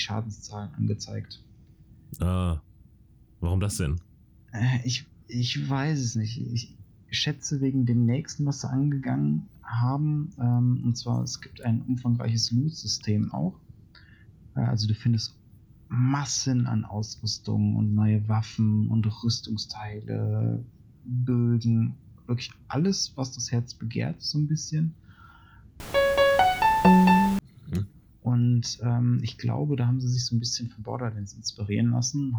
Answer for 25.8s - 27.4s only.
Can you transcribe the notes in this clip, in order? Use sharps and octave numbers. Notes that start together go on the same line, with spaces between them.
C#5
C#5
F#5
A5
F#3 A5
A5
G3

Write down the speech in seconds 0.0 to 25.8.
Schadenszahlen angezeigt. Ah, warum das denn? Äh, ich, ich weiß es nicht. Ich schätze wegen dem nächsten, was sie angegangen haben. Ähm, und zwar, es gibt ein umfangreiches Loot-System auch. Äh, also du findest Massen an Ausrüstung und neue Waffen und Rüstungsteile, Bögen, wirklich alles, was das Herz begehrt, so ein bisschen.